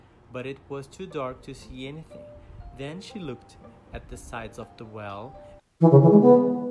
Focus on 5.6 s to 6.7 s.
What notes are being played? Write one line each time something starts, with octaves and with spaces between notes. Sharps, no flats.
E3
C#3
E3
G#3
B3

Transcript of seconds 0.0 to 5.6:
but it was too dark to see anything. Then she looked at the sides of the well